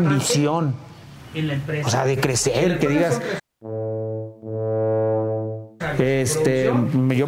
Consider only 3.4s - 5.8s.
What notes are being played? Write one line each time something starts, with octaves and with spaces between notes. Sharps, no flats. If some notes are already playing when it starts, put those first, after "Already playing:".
A2
A2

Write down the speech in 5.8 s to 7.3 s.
este, yo